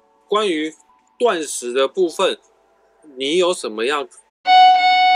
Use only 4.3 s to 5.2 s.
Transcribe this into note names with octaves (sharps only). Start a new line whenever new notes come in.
F#5
F#5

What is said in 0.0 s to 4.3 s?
关于断食的部分，你有什么样？